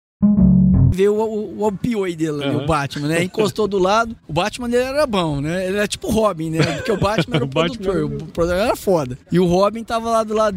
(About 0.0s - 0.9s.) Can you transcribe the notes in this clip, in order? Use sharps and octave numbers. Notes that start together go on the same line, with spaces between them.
G#3
C#2 F#3 A3
F#1 C3